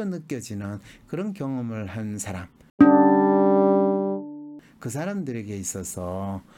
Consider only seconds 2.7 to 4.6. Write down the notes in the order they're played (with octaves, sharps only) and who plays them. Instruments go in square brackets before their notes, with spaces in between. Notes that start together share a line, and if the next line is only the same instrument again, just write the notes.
[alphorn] G3 [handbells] C#4 [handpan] D4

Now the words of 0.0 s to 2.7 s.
느껴지는 그런 경험을 한 사람